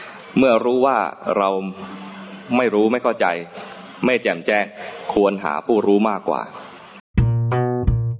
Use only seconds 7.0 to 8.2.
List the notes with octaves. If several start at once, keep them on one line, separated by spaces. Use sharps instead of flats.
A#2
B2
A#2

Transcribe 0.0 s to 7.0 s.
เมื่อรู้ว่าเราไม่รู้ไม่เข้าใจไม่แจ่มแจ้งควรหาผู้รู้มากกว่า